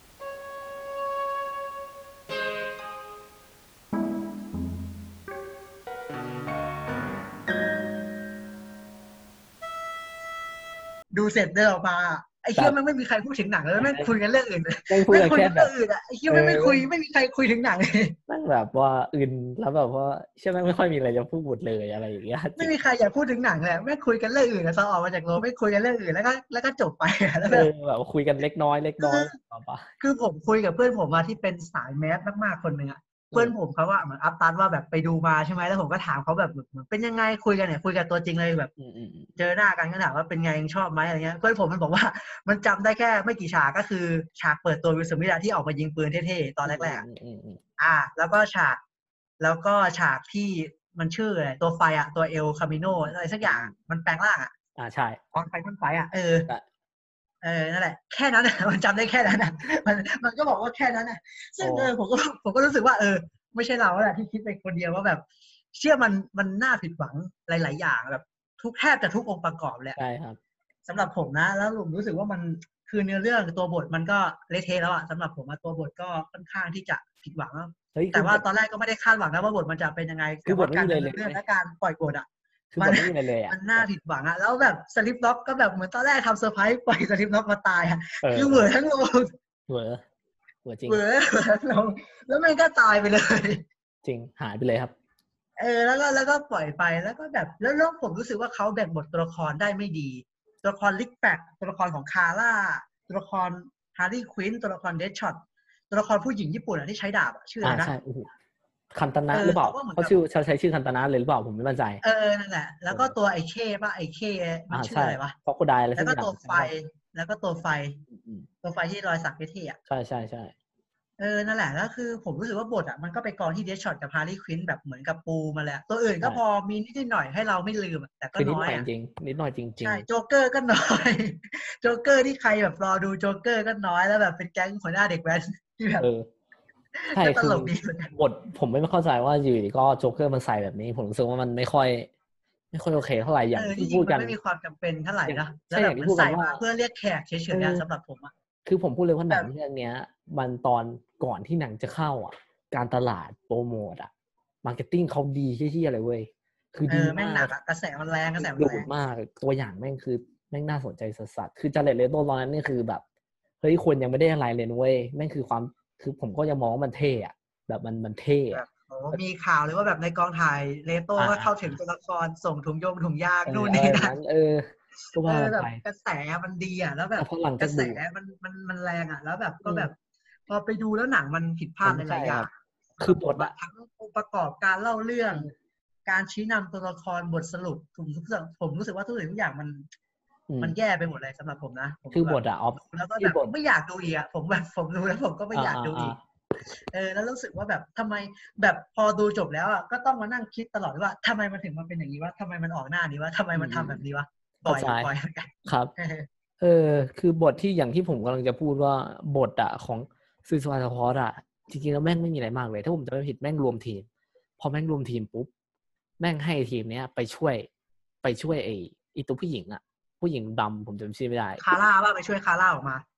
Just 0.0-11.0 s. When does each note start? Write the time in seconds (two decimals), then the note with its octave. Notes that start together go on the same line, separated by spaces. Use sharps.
0.20 C#5
2.29 G#3 C5
2.79 G#5 D#6
3.93 G#3 B3 D4 E4
4.53 F2 G#3
5.28 G4 C#5
5.87 A#4 B4 F#5
6.09 B2 D3
6.47 D2 D#5 F5 C#6 C#7
6.87 G#1 B3 A#4 F#6 A6
7.00 A1 G2
7.48 G#2 F#3 D#5 G6 G#6 A#6
9.62 E5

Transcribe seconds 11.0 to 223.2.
ดูเสร็จเดินออกมาไอ้เชี่ยครับมันไม่มีใครพูดถึงหนังเลยไม่งคุยกันเรื่องอื่นเลยแม่งพูดไม่กันคุยแค่กันแบเรื่บองอื่นอะไอ้เชี่ยไม่งไม่เออคุยไม่มีใครคุยถึงหนังเลยแม่งแบบว่าอื่นแล้วแบบว่าเชื่อแม่งไม่ค่อยมีอะไรจะพูดเลยอะไรอย่างเงี้ยไม่มีใครอยากพูดถึงหนังเลยไม่คุยกันเรื่องอื่นอะตอนออกมาจากโรงไม่คุยกันเรื่องอื่นแล้วก็แล้วก็จบไปอะแล้วเอแบบอแบบว่าคุยกันเล็กน้อยเล็กน้อยต่อไปคือผมคุยกับเพื่อนผมมาที่เป็นสายแมสมากๆคนหนึ่งอะเพื่อนผมเขาว่าเหมือนอัพตันว่าแบบไปดูมาใช่ไหมแล้วผมก็ถามเขาแบบเหมือนเป็นยังไงคุยกันเนี่ยคุยกันตัวจริงเลยแบบเจอหน้ากันก็ถามว่าเป็นไงยังชอบไหมอะไรเงี้ยเพื่อนผมมันบอกว่ามันจำได้แค่ไม่กี่ฉากก็คือฉากเปิดตัววิลสมิธที่ออกมายิงปืนเท่ๆตอนแรกๆอ่า แล้วก็ฉากแล้วก็ฉากที่มันชื่ออะไรตัวไฟอะตัวเอลคามิโนอะไรสักอย่างมันแปลงร่างอะอ่าใช่ตอนไฟต้นไฟอะเออเออนั่นแหละแค่นั้นอะมันจำได้แค่นั้นอะมันมันก็บอกว่าแค่นั้นอะซึ่งโอ้เออผมก็ผมก็รู้สึกว่าเออไม่ใช่เราแหละที่คิดไปคนเดียวว่าแบบเชื่อมันมันน่าผิดหวังหลาย ๆ อย่างแบบทุกแทบจะทุกองค์ประกอบเลยอะใช่ครับสำหรับผมนะ แล้วผมรู้สึกว่ามันคือเนื้อเรื่องตัวบทมันก็เละเทะแล้วอะสำหรับผมอะตัวบทก็ค่อนข้างที่จะผิดหวังอะเฮ้ยแต่ว่าคืบทตอนแรกก็ไม่ได้คาดหวังนะว่าบทมันจะเป็นยังไงคือบทแต่ว่าการไม่มีดำเลยเนินเรื่องเลยและการปล่อยบทอะ คือบทไม่มีอะไรเลยอะมันน่าผิดหวังอะแล้วแบบ Slipknot ก็แบบเหมือนตอนแรกทำเซอร์ไพรส์ปล่อย Slipknot มาตายอะเออคือเหมือนทั้งโรง เหวอเหวอจริงเหมือนเหมือนทั้งโรงแล้วมันก็ตายไปเลยจริงหายไปเลยครับเออแล้วก็แล้วก็ปล่อยไปแล้วก็แบบแล้วแล้วผมรู้สึกว่าเขาแบ่งบทตัวละครได้ไม่ดี ตัวละคร Rick Flag ตัวละครของ Cara ตัวละคร ฮาร์ลีควินตัวละคร Deadshot ตัวละครผู้หญิงญี่ปุ่นอะที่ใช้ดาบอะชื่ออะไรอ่านะใช่โอ้โหคันตนะเออหรือเปล่าเขาก็เหมือนเขากับชื่อเขาใช้ชื่อคันตนะเลยหรือเปล่าผมไม่มั่นใจ เออนั่นแหละแล้วก็ตัวไอเคป่ะไอเคมันอ่าชื่อใช่อะไรวะฟอกโคไดอะไรแล้สัวกก็อย่างตัวไฟแล้วก็ตัวไฟอืมตัวไฟที่รอยสักเท่ๆอะใช่ใช่ใช่เออ นั่นแหละแล้วคือผมรู้สึกว่าบทอะมันก็ไปกองที่เดชช็อตกับฮาร์รี่ควินแบบเหมือนกับปูมาแหลยอะตัวอื่นก็พอมีนิดๆหน่อยให้เราไม่ลืมอะแต่ก็คือนิดน้หอน่อยยอะจริงนิดหน่อยจริงจริงใช่โจ๊กเกอร์ก็น้อยโจ๊กเกอร์ที่ใครแบบรอดูโจ๊กเกอร์ก็น้อยแล้วแบบเป็นแก๊งหัวหน้าเด็กแว้นที่แบบเออใช่ก็ตคือลกดีเหมือนกันบทผมไม่เข้าใจว่าอยู่ดีก็โจ๊กเกอร์มันใส่แบบนี้ ผมรู้สึกว่ามันไม่ค่อยไม่ค่อยโอเคเท่าไหร่อย่างเออที่ที่จริพูงดมักันนไม่มีความจำเป็นเท่าไหร่นะใช่แล้วอแบบย่างที่มันพูดกันใส่ว่ามาเพื่อเรียกแขกเฉยๆอะสำหรับผมอะคือผมพูดเลยว่าหนังแบบเรื่องเนี้ยมันตอนก่อนที่หนังจะเข้าอะการตลาดโปรโมทอะมาร์เก็ตติ้งเขาดีเชี่ยๆเลยเว้ยคือเอดีอแม่งหนัมากกอะกระแสมันแรงกระแสมันดุแรงมากตัวอย่างแม่งคือแม่งน่าสนใจสัสๆคือจาเลตเลโตตอนนั้นนี่คือแบบเฮ้ยคนยังไม่ได้อะไรเลยนะเว้ยแม่งคือความคือผมก็ยังมองว่ามันเท่อะแบบมันมันเท่แบอะบโอ้มีข่าวเลยว่าแบบในกองถ่ายเลโต้อ่าก็เข้าถึงตัวละครส่งถุงยงถุงยางเออนู่นอะไรนี่แบบนั่นนั้นเออก็เอว่าอกันแบบไปกระแสมันดีอะแล้วแบบแต่พอหลังกจากระแสดูมันมันมันแรงอะ แล้วแบบก็อืมแบบพอไปดูแล้วหนังมันผิดพลาดผมหลายๆอย่างใช่ครับคือบทอะทั้งองค์ประกอบการเล่าเรื่องการชี้นำตัวละครบทสรุปผมรู้สึกผมรู้สึกว่าทุกสิ่งทุกอย่างมันอืมมันแย่ไปหมดเลยสำหรับผมนะผมคือบทแบบอะออฟดูแล้วก็คืแบอบทไม่อยากดูอีกอะผมแบบผมดูแล้วผมก็ไม่อยากดูอีกาเออแล้วรู้สึกว่าแบบทำไมแบบพอดูจบแล้วอะก็ต้องมานั่งคิดตลอดว่าทำไมมันถึงมันเป็นอย่างนี้วะทำไมมันออกหน้านี้วะทำไมมันทำแบบนี้วะปล่อยเข้าใจปล่อยเหมือนกันครับเออเออ คือบทที่อย่างที่ผมกำลังจะพูดว่าบทอะของซูซานสควอตอะจริงๆแล้วแม่งไม่มีอะไรมากเลย ถ้าผมจะไม่ผิดแม่งรวมทีมพอแม่งรวมทีมปุ๊บแม่งให้ทีมเนี้ยไปช่วยไปช่วยไอ้ไอีตัวผู้หญิงอะผู้หญิงดำผมจำชื่อไม่ได้ คาร่าว่าไปช่วยคาร่าออกมา